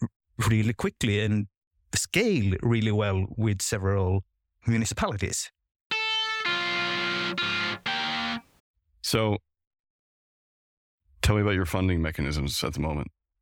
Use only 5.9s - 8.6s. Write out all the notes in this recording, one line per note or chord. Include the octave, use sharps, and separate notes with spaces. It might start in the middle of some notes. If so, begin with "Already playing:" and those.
A4
B1 F4
G#2 F4
A#3 G5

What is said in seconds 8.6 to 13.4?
So tell me about your funding mechanisms at the moment.